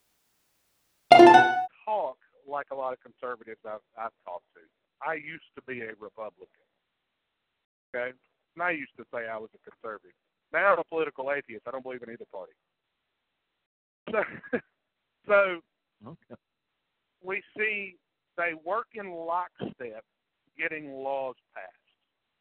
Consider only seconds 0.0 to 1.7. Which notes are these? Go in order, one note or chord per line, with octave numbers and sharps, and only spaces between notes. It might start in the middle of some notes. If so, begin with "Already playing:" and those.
F5
F4
A5
F#5